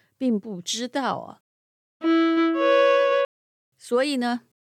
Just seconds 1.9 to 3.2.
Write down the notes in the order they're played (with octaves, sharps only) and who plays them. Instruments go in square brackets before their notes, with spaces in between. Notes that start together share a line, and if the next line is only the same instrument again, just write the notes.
[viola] E4
B4 C#5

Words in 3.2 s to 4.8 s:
所以呢，